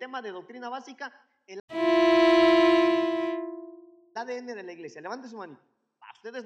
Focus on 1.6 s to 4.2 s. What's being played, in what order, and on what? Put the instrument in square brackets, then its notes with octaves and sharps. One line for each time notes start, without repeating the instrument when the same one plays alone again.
[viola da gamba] E4 F4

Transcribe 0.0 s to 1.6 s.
tema de doctrina básica, el